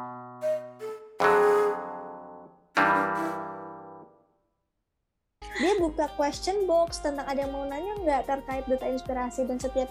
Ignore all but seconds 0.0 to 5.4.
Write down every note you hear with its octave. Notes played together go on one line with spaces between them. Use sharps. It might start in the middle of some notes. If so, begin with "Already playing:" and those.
Already playing: B2
D#5
A4
F2 D3 F#3 G#4
G2 E3 G3 A#3 D4
D#4
D4
E4